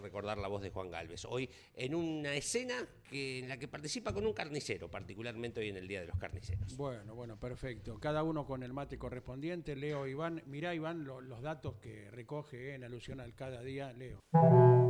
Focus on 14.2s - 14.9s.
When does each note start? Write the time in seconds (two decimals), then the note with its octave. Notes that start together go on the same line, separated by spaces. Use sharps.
14.34 E3
14.42 C3
14.50 B2